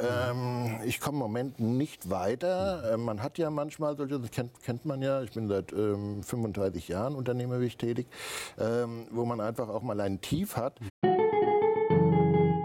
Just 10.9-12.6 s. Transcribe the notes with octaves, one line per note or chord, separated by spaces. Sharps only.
F#4
A4
G#4
F#4
G#4
A4
A4
F#2 C#3 E3 A4
G#4
G#4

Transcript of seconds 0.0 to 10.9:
Ähm, ich komme im Moment nicht weiter. Ähm, man hat ja manchmal solche, das kennt, kennt man ja, ich bin seit ähm, 35 Jahren unternehmerisch tätig, ähm, wo man einfach auch mal ein Tief hat.